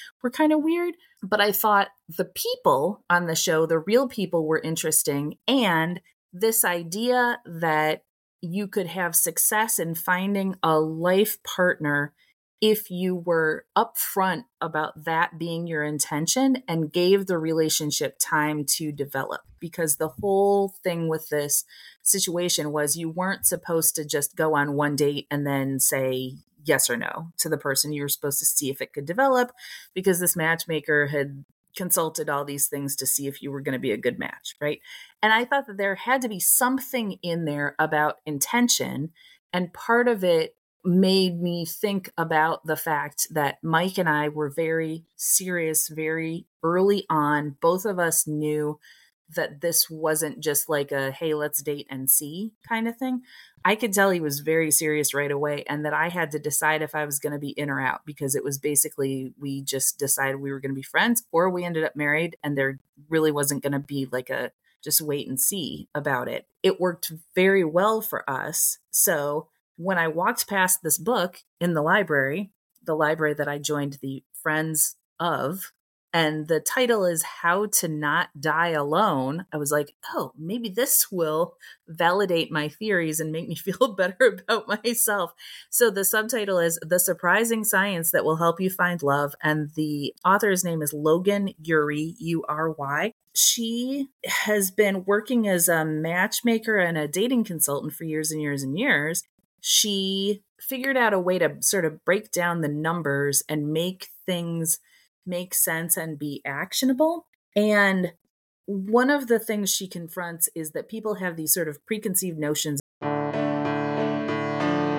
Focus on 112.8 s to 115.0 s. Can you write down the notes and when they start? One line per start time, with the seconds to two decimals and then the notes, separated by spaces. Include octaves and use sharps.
113.02 A2 D3
113.33 D3 A3 D4
113.65 A2
113.97 A3 D4
114.28 A2 D3
114.60 F3 D4